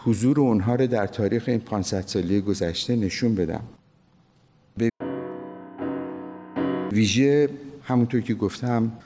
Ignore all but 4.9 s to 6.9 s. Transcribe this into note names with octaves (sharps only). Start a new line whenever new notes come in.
F#2 C#3 F#3 B3 D#4
F#2 C#3 F#3 B3 D#4
F#2 C#3 F#3 B3 D#4